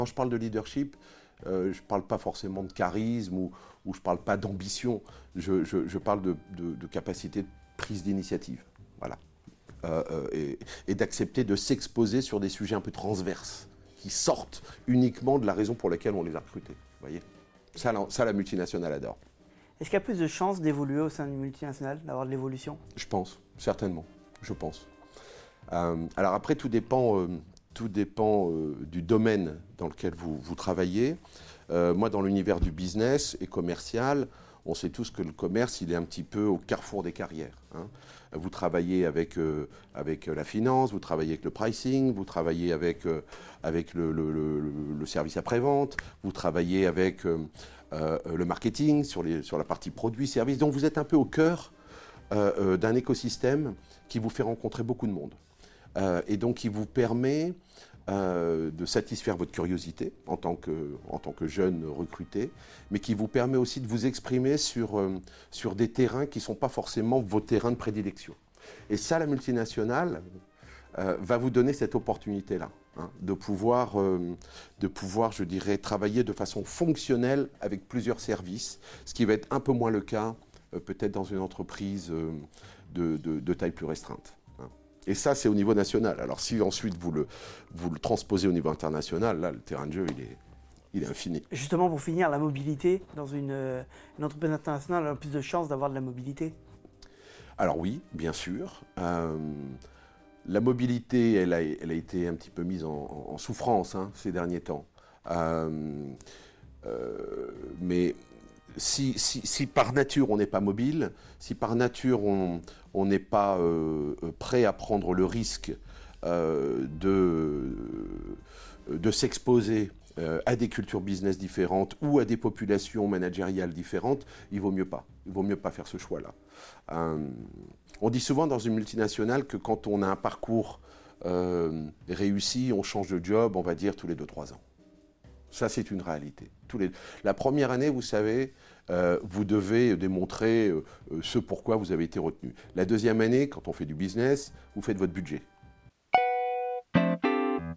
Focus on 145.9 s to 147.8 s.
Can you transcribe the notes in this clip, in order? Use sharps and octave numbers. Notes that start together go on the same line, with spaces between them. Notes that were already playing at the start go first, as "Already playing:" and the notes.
B4 F#5
F3 A3 C4 D4 C5 E5
C4 D4 F4 G4 A4
E2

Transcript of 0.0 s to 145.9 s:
je parle de leadership, euh, je ne parle pas forcément de charisme ou, ou je ne parle pas d'ambition, je, parle de, capacité de prise d'initiative. Voilà. Euh, euh, et, d'accepter de s'exposer sur des sujets un peu transverses, qui sortent uniquement de la raison pour laquelle on les a recrutés. voyez? Ça, ça, la multinationale adore. Est-ce qu'il y a plus de chances d'évoluer au sein d'une multinationale, d'avoir de l'évolution? Je pense, certainement. Je pense. alors après, tout dépend tout dépend euh, du domaine dans lequel vous, vous travaillez. Euh, moi, dans l'univers du business et commercial, on sait tous que le commerce, il est un petit peu au carrefour des carrières. Hein. Vous travaillez avec, euh, avec la finance, vous travaillez avec le pricing, vous travaillez avec, avec le, service après-vente, vous travaillez avec le marketing sur, les, sur la partie produit-service. Donc vous êtes un peu au cœur d'un écosystème qui vous fait rencontrer beaucoup de monde. Euh, et donc qui vous permet euh, de satisfaire votre curiosité en tant, que, en tant que jeune recruté, mais qui vous permet aussi de vous exprimer sur, euh, sur des terrains qui ne sont pas forcément vos terrains de prédilection. Et ça, la multinationale va vous donner cette opportunité-là, hein, de, pouvoir, de pouvoir, je dirais, travailler de façon fonctionnelle avec plusieurs services, ce qui va être un peu moins le cas peut-être dans une entreprise de, de taille plus restreinte. Et ça, c'est au niveau national. Alors si ensuite vous le, vous le transposez au niveau international, là, le terrain de jeu, il est, il est infini. Justement, pour finir, la mobilité dans une, euh, entreprise internationale a plus de chances d'avoir de la mobilité? Alors oui, bien sûr. Euh, la mobilité, elle a, elle a, été un petit peu mise en, souffrance hein, ces derniers temps. Euh, mais si, par nature on n'est pas mobile, si par nature on n'est pas euh, prêt à prendre le risque euh, de, de s'exposer à des cultures business différentes ou à des populations managériales différentes, il vaut mieux pas. Il vaut mieux pas faire ce choix-là. on dit souvent dans une multinationale que quand on a un parcours réussi, on change de job, on va dire, tous les 2-3 ans. Ça, c'est une réalité. Tous les... La première année, vous savez, euh, vous devez démontrer euh, euh, ce pourquoi vous avez été retenu. La deuxième année, quand on fait du business, vous faites votre budget.